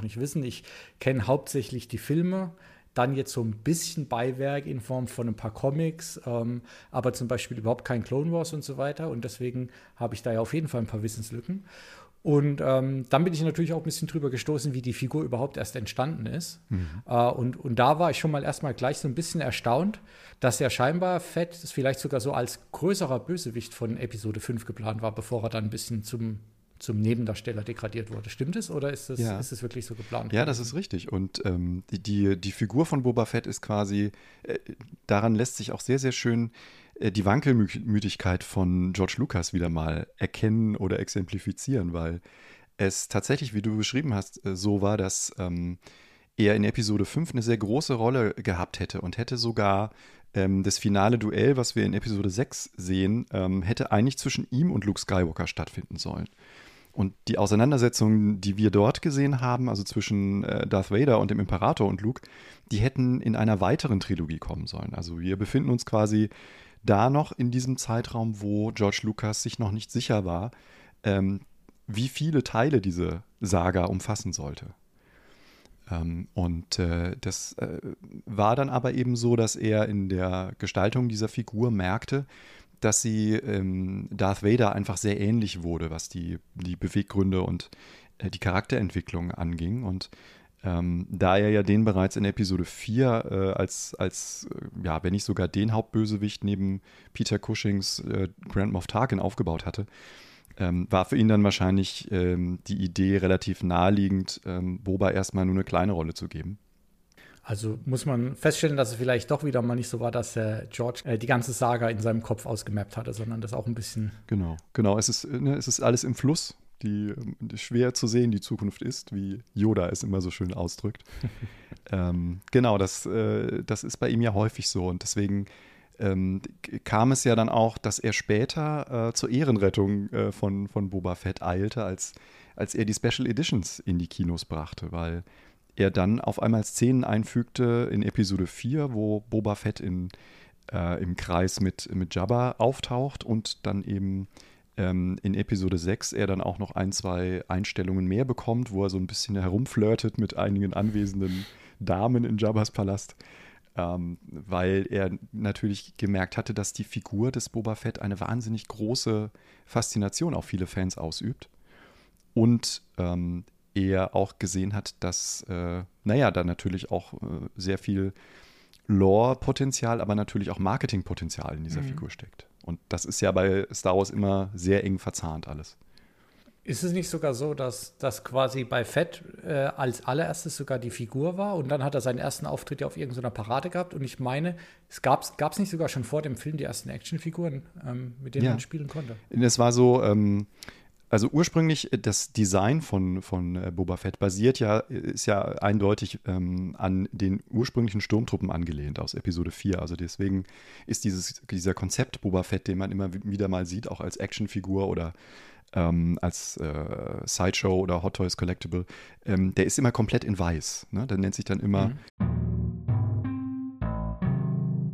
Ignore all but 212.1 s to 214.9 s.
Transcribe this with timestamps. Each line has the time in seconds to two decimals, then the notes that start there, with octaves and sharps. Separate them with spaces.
212.20 D#2 A#2 F3 G#3
212.88 D2 G#2 B2
213.24 C4
213.81 A1
214.22 C3 D#3 F#3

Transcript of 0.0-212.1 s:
nicht wissen, ich kenne hauptsächlich die Filme dann jetzt so ein bisschen Beiwerk in Form von ein paar Comics, ähm, aber zum Beispiel überhaupt kein Clone Wars und so weiter. Und deswegen habe ich da ja auf jeden Fall ein paar Wissenslücken. Und ähm, dann bin ich natürlich auch ein bisschen drüber gestoßen, wie die Figur überhaupt erst entstanden ist. Mhm. Äh, und, und da war ich schon mal erstmal gleich so ein bisschen erstaunt, dass er scheinbar Fett vielleicht sogar so als größerer Bösewicht von Episode 5 geplant war, bevor er dann ein bisschen zum zum Nebendarsteller degradiert wurde. Stimmt es oder ist es, ja. ist wirklich so geplant? Ja, das ist richtig. Und ähm, die, die, die, Figur von Boba Fett ist quasi, äh, daran lässt sich auch sehr, sehr schön äh, die Wankelmütigkeit von George Lucas wieder mal erkennen oder exemplifizieren, weil es tatsächlich, wie du beschrieben hast, äh, so war, dass ähm, er in Episode 5 eine sehr große Rolle gehabt hätte und hätte sogar ähm, das finale Duell, was wir in Episode 6 sehen, ähm, hätte eigentlich zwischen ihm und Luke Skywalker stattfinden sollen. Und die Auseinandersetzungen, die wir dort gesehen haben, also zwischen äh, Darth Vader und dem Imperator und Luke, die hätten in einer weiteren Trilogie kommen sollen. Also wir befinden uns quasi da noch in diesem Zeitraum, wo George Lucas sich noch nicht sicher war, ähm, wie viele Teile diese Saga umfassen sollte. Ähm, und äh, das äh, war dann aber eben so, dass er in der Gestaltung dieser Figur merkte, dass sie ähm, Darth Vader einfach sehr ähnlich wurde, was die, die Beweggründe und äh, die Charakterentwicklung anging. Und ähm, da er ja den bereits in Episode 4 äh, als, als äh, ja, wenn nicht sogar den Hauptbösewicht neben Peter Cushings äh, Grand Moff Tarkin aufgebaut hatte, ähm, war für ihn dann wahrscheinlich ähm, die Idee relativ naheliegend, ähm, Boba erstmal nur eine kleine Rolle zu geben. Also muss man feststellen, dass es vielleicht doch wieder mal nicht so war, dass äh, George äh, die ganze Saga in seinem Kopf ausgemappt hatte, sondern das auch ein bisschen. Genau, genau. Es ist, ne, es ist alles im Fluss, die, die, schwer zu sehen die Zukunft ist, wie Yoda es immer so schön ausdrückt. ähm, genau, das, äh, das ist bei ihm ja häufig so und deswegen ähm, kam es ja dann auch, dass er später äh, zur Ehrenrettung äh, von, von Boba Fett eilte, als, als er die Special Editions in die Kinos brachte, weil er dann auf einmal Szenen einfügte in Episode 4, wo Boba Fett in, äh, im Kreis mit, mit Jabba auftaucht und dann eben ähm, in Episode 6 er dann auch noch ein, zwei Einstellungen mehr bekommt, wo er so ein bisschen herumflirtet mit einigen anwesenden Damen in Jabbas Palast. Ähm, weil er natürlich gemerkt hatte, dass die Figur des Boba Fett eine wahnsinnig große Faszination auf viele Fans ausübt. Und ähm, er auch gesehen hat, dass, äh, naja, da natürlich auch äh, sehr viel Lore-Potenzial, aber natürlich auch Marketing-Potenzial in dieser mhm. Figur steckt. Und das ist ja bei Star Wars immer sehr eng verzahnt alles. Ist es nicht sogar so, dass das quasi bei Fett äh, als allererstes sogar die Figur war und dann hat er seinen ersten Auftritt ja auf irgendeiner Parade gehabt und ich meine, es gab es nicht sogar schon vor dem Film die ersten Actionfiguren, ähm, mit denen ja. man spielen konnte? Es war so, ähm, also ursprünglich äh, das Design von, von äh, Boba Fett basiert ja, ist ja eindeutig ähm, an den ursprünglichen Sturmtruppen angelehnt aus Episode 4. Also deswegen ist dieses, dieser Konzept Boba Fett, den man immer wieder mal sieht, auch als Actionfigur oder ähm, als äh, Sideshow oder Hot Toys Collectible, ähm, der ist immer komplett in weiß. Ne? Der nennt sich dann immer mhm.